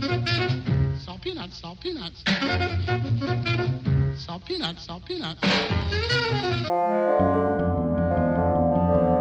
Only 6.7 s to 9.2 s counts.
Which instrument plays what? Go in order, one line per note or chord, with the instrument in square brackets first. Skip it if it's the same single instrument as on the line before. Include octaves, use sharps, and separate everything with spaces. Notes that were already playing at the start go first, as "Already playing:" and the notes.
Already playing: [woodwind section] F3
G#3
D3
[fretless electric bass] F#2
[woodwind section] D3
[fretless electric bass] F2 [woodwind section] D3
[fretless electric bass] E2
[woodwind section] G#3
[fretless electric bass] F2
[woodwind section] F3
[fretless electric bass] E2
[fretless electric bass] F2 [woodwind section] D3
[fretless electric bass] E2
[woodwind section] F3
[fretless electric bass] F2
[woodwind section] D3
[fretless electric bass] E2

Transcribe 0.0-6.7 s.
Salt peanuts, salt peanuts. Salt peanuts, salt peanuts.